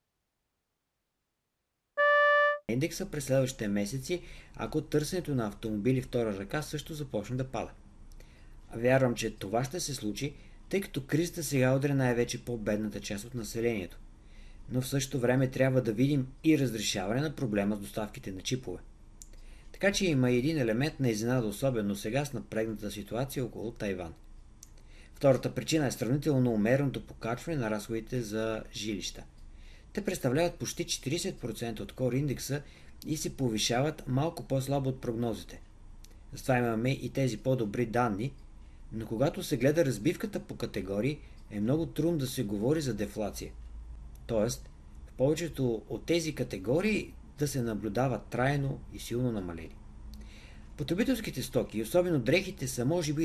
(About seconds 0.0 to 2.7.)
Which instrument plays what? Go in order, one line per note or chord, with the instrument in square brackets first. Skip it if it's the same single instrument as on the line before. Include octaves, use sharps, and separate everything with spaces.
[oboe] D5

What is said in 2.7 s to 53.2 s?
индекса през следващите месеци, ако търсенето на автомобили втора ръка също започне да пада. Вярвам, че това ще се случи, тъй като кризата сега удря най-вече по-бедната част от населението. Но в същото време трябва да видим и разрешаване на проблема с доставките на чипове. Така че има един елемент на изненада, особено сега с напрегната ситуация около Тайван. Втората причина е сравнително умереното покачване на разходите за жилища. Те представляват почти 40% от кор индекса и се повишават малко по-слабо от прогнозите. Затова имаме и тези по-добри данни– но когато се гледа разбивката по категории, е много трудно да се говори за дефлация. Тоест, в повечето от тези категории да се наблюдава трайно и силно намаление. Потребителските стоки, особено дрехите, са може би